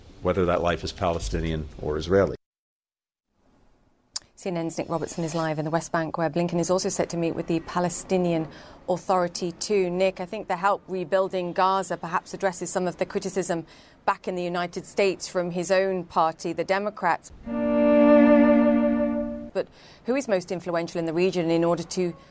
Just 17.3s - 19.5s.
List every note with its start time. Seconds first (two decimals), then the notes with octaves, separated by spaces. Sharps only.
17.47 A#3 D4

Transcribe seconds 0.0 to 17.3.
whether that life is Palestinian or Israeli. CNN's Nick Robertson is live in the West Bank, where Blinken is also set to meet with the Palestinian Authority too. Nick, I think the help rebuilding Gaza perhaps addresses some of the criticism back in the United States from his own party, the Democrats.